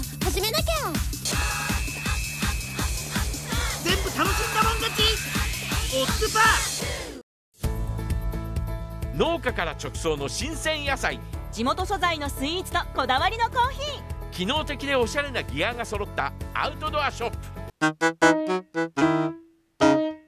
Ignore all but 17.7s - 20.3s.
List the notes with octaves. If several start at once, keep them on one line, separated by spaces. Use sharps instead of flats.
D#3
E3
E3 D#4
F#3
E3
C#3
D#3 E4
C#3 D#4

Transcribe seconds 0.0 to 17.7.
始めなきゃ。全部楽しんだもん勝ち。オッズパ農家から直送の新鮮野菜。地元素材のスイーツとこだわりのコーヒー。機能的でおしゃれなギアが揃ったアウトドアショップ。